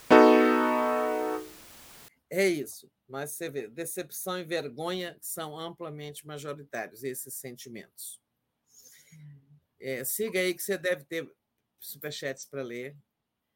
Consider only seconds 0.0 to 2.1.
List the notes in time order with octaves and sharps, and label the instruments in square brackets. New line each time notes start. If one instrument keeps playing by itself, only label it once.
[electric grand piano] B3 D#4 F#4 A4